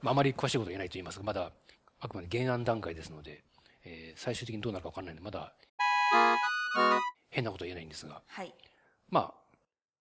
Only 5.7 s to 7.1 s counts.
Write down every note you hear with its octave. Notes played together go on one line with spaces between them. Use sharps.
G#5 B5
A#3 F4 G#4
D#6 F#6
D#6
G#3 B3 F#4 C#6 F6
B5 D#6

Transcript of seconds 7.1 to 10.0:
変なことは言えないんですが、はい。まあ、